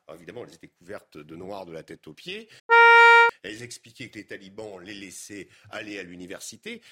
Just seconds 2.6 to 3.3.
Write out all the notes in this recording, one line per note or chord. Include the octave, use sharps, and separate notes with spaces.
A#4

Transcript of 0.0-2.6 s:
évidemment, elles étaient couvertes de noir de la tête aux pieds.